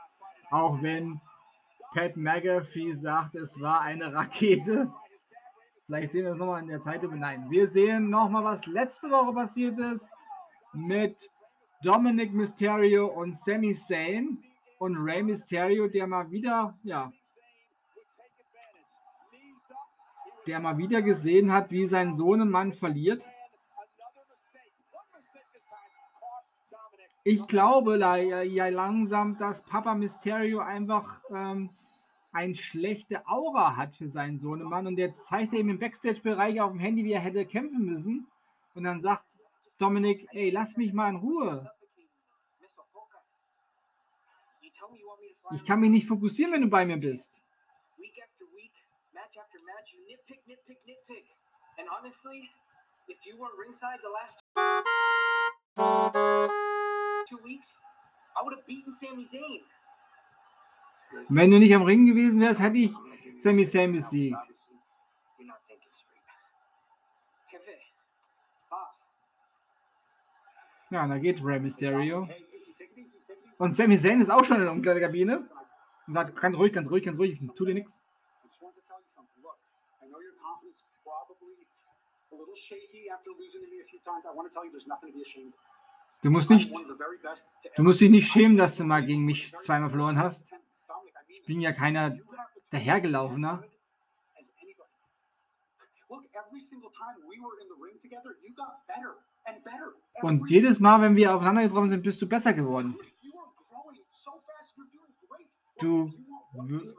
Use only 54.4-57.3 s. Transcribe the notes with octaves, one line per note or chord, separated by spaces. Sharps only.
F#4 G#4 D6
A#4 A#5 C6
G3 A3
G#3 G#4 C#5
G#4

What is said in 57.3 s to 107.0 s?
two weeks, I would have beaten Sami Zayn. Wenn du nicht am Ring gewesen wärst, hätte ich Sami Zayn besiegt. Ja, da geht Rey Mysterio. Und Sami Zayn ist auch schon in der Umkleidekabine. Und sagt, ganz ruhig, ganz ruhig, ganz ruhig, tu dir nichts. Du musst nicht, du musst dich nicht schämen, dass du mal gegen mich zweimal verloren hast. Ich bin ja keiner dahergelaufener. Und jedes Mal, wenn wir aufeinander getroffen sind, bist du besser geworden. Du,